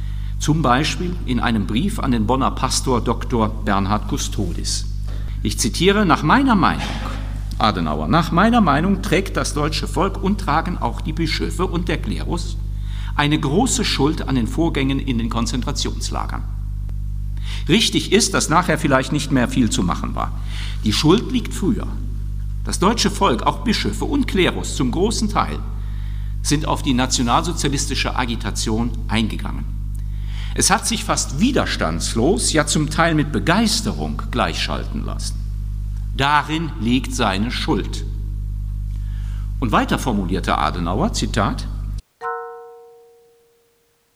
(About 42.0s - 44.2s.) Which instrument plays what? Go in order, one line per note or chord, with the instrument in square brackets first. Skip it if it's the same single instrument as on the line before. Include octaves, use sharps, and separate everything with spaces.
[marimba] A#4 F#5 A#5 C6 E6 F#6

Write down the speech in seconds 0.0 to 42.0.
zum Beispiel in einem Brief an den Bonner Pastor Dr. Bernhard Custodis. Ich zitiere, nach meiner Meinung, Adenauer, nach meiner Meinung trägt das deutsche Volk und tragen auch die Bischöfe und der Klerus eine große Schuld an den Vorgängen in den Konzentrationslagern. Richtig ist, dass nachher vielleicht nicht mehr viel zu machen war. Die Schuld liegt früher. Das deutsche Volk, auch Bischöfe und Klerus zum großen Teil, sind auf die nationalsozialistische Agitation eingegangen. Es hat sich fast widerstandslos, ja zum Teil mit Begeisterung gleichschalten lassen. Darin liegt seine Schuld. Und weiter formulierte Adenauer, Zitat,